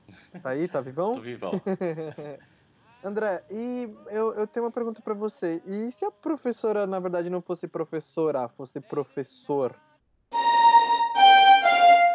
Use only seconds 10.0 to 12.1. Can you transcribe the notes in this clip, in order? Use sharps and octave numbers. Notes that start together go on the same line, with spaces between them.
A#5
G5
F5